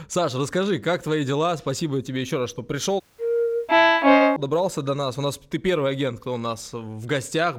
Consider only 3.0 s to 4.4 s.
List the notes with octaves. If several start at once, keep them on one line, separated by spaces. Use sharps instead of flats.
A#4
E4 A5
C#4 C5 D#5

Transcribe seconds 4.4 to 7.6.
добрался до нас. У нас ты первый агент, кто у нас в гостях,